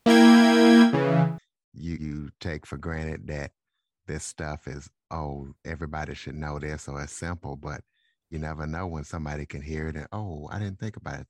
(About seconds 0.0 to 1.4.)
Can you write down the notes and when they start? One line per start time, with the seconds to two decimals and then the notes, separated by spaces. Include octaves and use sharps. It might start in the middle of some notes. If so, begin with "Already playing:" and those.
0.06 A#3 E4 G5 G#6
0.93 C#3 E3